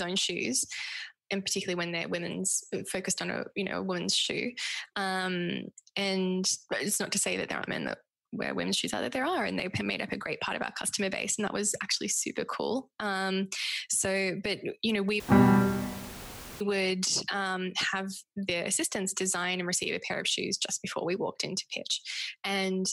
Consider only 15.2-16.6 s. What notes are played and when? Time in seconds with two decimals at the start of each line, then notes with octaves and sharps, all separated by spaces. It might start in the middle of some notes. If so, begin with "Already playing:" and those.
15.28 E2 B2 G3